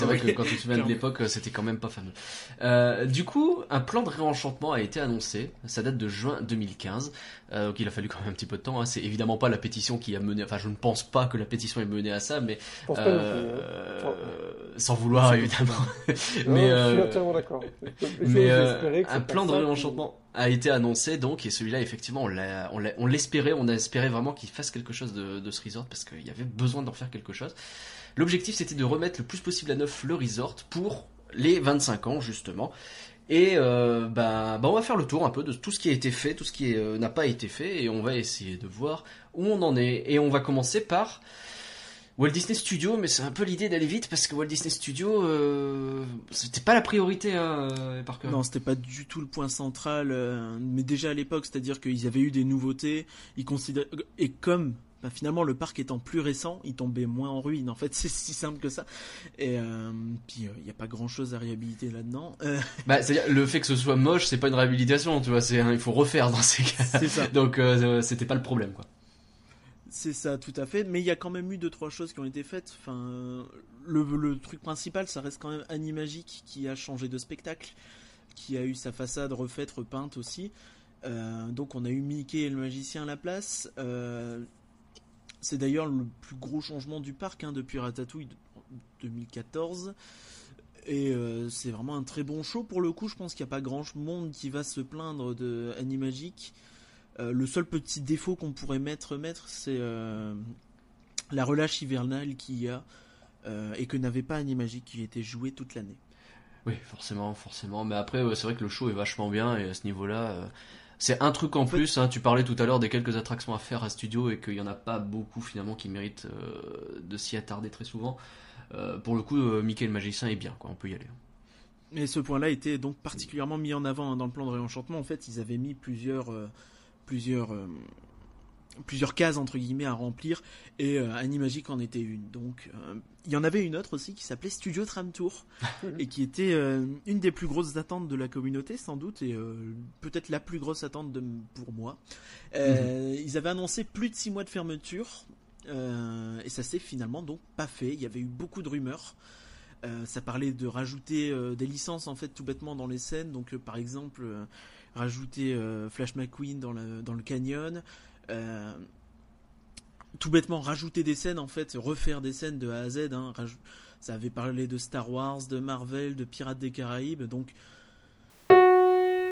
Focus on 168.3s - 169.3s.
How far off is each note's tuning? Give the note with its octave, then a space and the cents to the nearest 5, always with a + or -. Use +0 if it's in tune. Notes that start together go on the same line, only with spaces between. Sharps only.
F#4 -15